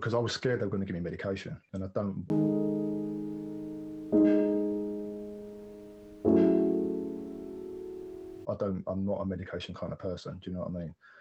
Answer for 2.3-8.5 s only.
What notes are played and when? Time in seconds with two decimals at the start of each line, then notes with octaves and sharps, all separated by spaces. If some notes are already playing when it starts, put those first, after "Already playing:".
Already playing: D#3 G#3 D#4 A4
4.12 G#3 D#4 G#4
6.25 F#3 A3 C#4 E4 G#4